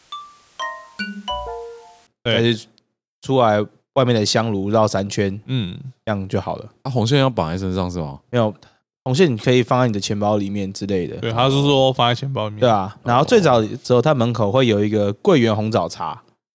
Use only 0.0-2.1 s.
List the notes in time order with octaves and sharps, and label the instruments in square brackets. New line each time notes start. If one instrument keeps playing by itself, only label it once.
[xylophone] D6
[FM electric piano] D#5 E5 A#5 [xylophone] C6 A#6
[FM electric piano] G3 G#3 [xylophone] F#6 D7 F7
[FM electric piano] A#1 D5 F#5 [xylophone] B5
[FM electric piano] A#4 F5 A5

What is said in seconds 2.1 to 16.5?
再对，去出来外面的香炉绕三圈，嗯，这样就好了。啊，红线要绑在身上是吗？没有红线，你可以放在你的钱包里面之类的。对，他是说放在钱包里面。对啊，然后最早的时候，他门口会有一个桂圆红枣茶，